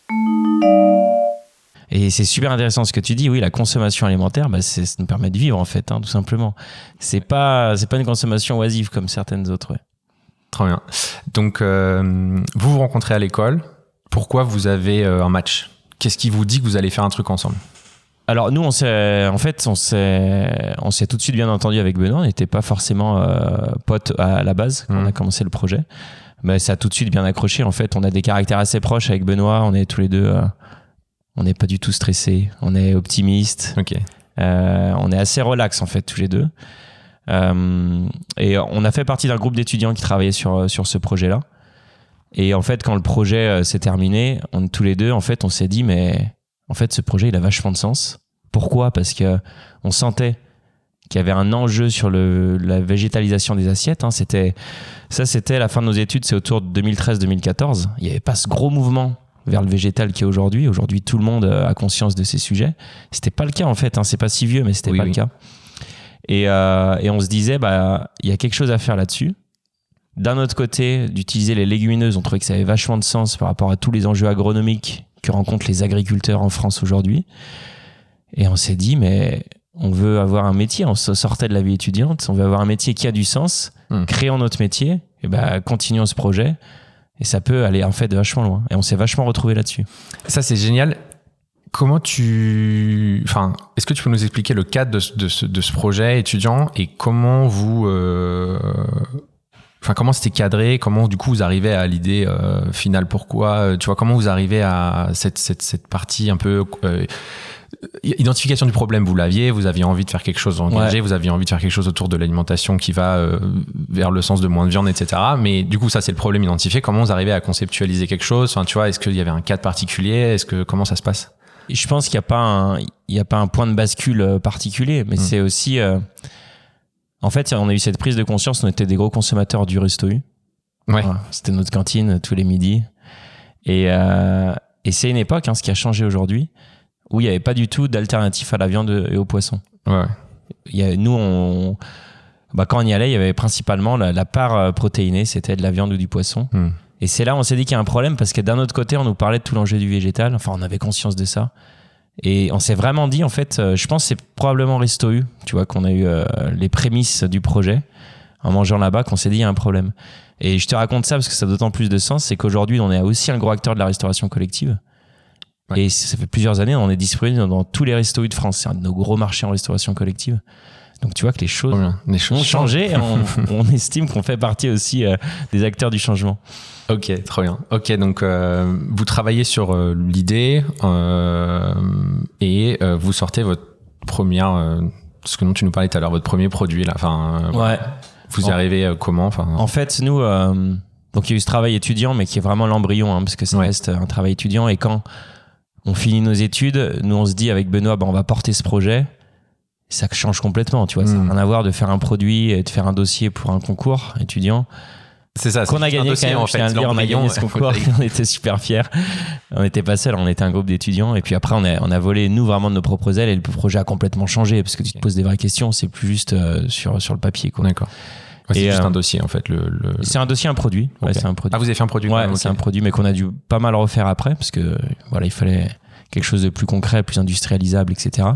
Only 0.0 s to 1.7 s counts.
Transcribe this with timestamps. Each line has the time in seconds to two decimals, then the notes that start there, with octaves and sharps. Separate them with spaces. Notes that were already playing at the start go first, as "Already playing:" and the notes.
0.09 A3
0.26 D#4
0.45 D#4
0.62 G3 D5 F5
0.80 A#3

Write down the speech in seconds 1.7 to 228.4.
Et c'est super intéressant ce que tu dis. Oui, la consommation alimentaire, bah, c'est, ça nous permet de vivre, en fait, hein, tout simplement. C'est pas, c'est pas une consommation oisive comme certaines autres. ouais. Très bien. Donc, euh, vous vous rencontrez à l'école. Pourquoi vous avez euh, un match? Qu'est-ce qui vous dit que vous allez faire un truc ensemble? Alors nous, on s'est, en fait, on s'est, on s'est tout de suite bien entendu avec Benoît. On n'était pas forcément euh, potes à la base quand on Mhm. a commencé le projet, mais ça a tout de suite bien accroché. En fait, on a des caractères assez proches avec Benoît. On est tous les deux, euh, on n'est pas du tout stressés. On est optimistes. Ok. Euh, on est assez relax en fait tous les deux. Euh, et on a fait partie d'un groupe d'étudiants qui travaillait sur sur ce projet-là. Et en fait, quand le projet euh, s'est terminé, on tous les deux, en fait, on s'est dit mais en fait, ce projet, il a vachement de sens. Pourquoi? Parce que on sentait qu'il y avait un enjeu sur le, la végétalisation des assiettes. hein. C'était ça, c'était la fin de nos études, c'est autour de 2013-2014. Il n'y avait pas ce gros mouvement vers le végétal qui est aujourd'hui. Aujourd'hui, tout le monde a conscience de ces sujets. C'était pas le cas en fait. Hein. C'est pas si vieux, mais c'était Oui, pas oui. le cas. Et, euh, et on se disait, bah, il y a quelque chose à faire là-dessus. D'un autre côté, d'utiliser les légumineuses, on trouvait que ça avait vachement de sens par rapport à tous les enjeux agronomiques que rencontrent les agriculteurs en France aujourd'hui. Et on s'est dit, mais on veut avoir un métier, on sortait de la vie étudiante, on veut avoir un métier qui a du sens, Hmm. créons notre métier, et ben continuons ce projet. Et ça peut aller en fait vachement loin. Et on s'est vachement retrouvé là-dessus. Ça, c'est génial. Comment tu. Enfin, est-ce que tu peux nous expliquer le cadre de, ce- de ce, de ce projet étudiant et comment vous. euh, Enfin, comment c'était cadré? Comment, du coup, vous arrivez à l'idée euh, finale? Pourquoi? Euh, Tu vois, comment vous arrivez à cette, cette, cette partie un peu. euh, identification du problème, vous l'aviez, vous aviez envie de faire quelque chose engagé, Ouais. vous aviez envie de faire quelque chose autour de l'alimentation qui va euh, vers le sens de moins de viande, etc. Mais du coup, ça, c'est le problème identifié. Comment vous arrivez à conceptualiser quelque chose? Enfin, tu vois, est-ce qu'il y avait un cadre particulier? Est-ce que comment ça se passe? Je pense qu'il n'y a pas un, il y a pas un point de bascule euh, particulier, mais Mm. c'est aussi, euh, en fait, on a eu cette prise de conscience. On était des gros consommateurs du resto U. Ouais. Voilà, C'était notre cantine euh, tous les midis. Et, euh, et c'est une époque, hein, ce qui a changé aujourd'hui, où il n'y avait pas du tout d'alternatif à la viande et au poisson. Ouais. Il y a, nous, on, bah, quand on y allait, il y avait principalement la, la part euh, protéinée, c'était de la viande ou du poisson. Hmm. Et c'est là où on s'est dit qu'il y a un problème parce que d'un autre côté, on nous parlait de tout l'enjeu du végétal. Enfin, on avait conscience de ça. Et on s'est vraiment dit, en fait, euh, je pense que c'est probablement Resto U, tu vois, qu'on a eu euh, les prémices du projet en mangeant là-bas, qu'on s'est dit, il y a un problème. Et je te raconte ça parce que ça a d'autant plus de sens, c'est qu'aujourd'hui, on est aussi un gros acteur de la restauration collective. Ouais. Et ça fait plusieurs années, on est disponible dans, tous les restos U de France. C'est un de nos gros marchés en restauration collective. Donc tu vois que les choses bien. Les ont choses changé et on, on estime qu'on fait partie aussi euh, des acteurs du changement. Ok, trop bien. Ok, donc euh, vous travaillez sur euh, l'idée euh, et euh, vous sortez votre première, ce que dont tu nous parlais tout à l'heure, votre premier produit là. Enfin, Ouais. vous y En- arrivez comment Enfin, En fait, nous, euh, donc il y a eu ce travail étudiant, mais qui est vraiment l'embryon, hein, parce que ça Ouais. reste un travail étudiant. Et quand on finit nos études, nous on se dit avec Benoît, bah, on va porter ce projet. Ça change complètement, tu vois. Ça n'a Mm. rien à voir de faire un produit et de faire un dossier pour un concours étudiant. C'est ça. qu'on a gagné quand même. en fait. dire, on a gagné ce concours. on était super fiers. On n'était pas seuls, on était un groupe d'étudiants. Et puis après, on a, on a volé, nous, vraiment de nos propres ailes. Et le projet a complètement changé parce que tu te poses des vraies questions. C'est plus juste euh, sur, sur le papier. Quoi. D'accord. Ouais, c'est juste euh, un dossier en fait. Le, le- C'est un dossier, un produit. Ouais, Ok. c'est un produit. Ah, vous avez fait un produit Ouais, c'est un produit, mais qu'on a dû pas mal refaire après parce que voilà, il fallait quelque chose de plus concret, plus industrialisable, etc.